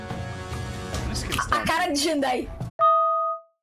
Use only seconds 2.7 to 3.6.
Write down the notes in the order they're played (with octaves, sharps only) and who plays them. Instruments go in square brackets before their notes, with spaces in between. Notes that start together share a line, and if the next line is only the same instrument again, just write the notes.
[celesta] E5 D#6